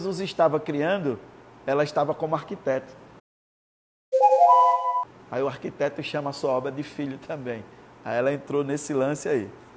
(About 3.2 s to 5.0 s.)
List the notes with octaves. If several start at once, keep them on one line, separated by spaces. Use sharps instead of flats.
C5
G#5
C5
F5
B5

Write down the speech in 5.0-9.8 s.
Aí o arquiteto chama a sua obra de filho também. Aí ela entrou nesse lance aí.